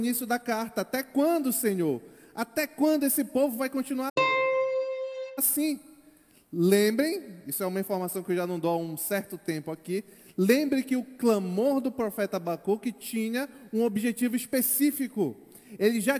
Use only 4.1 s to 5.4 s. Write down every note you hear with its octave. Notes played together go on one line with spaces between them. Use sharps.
C5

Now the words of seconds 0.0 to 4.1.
início da carta: Até quando, Senhor? Até quando esse povo vai continuar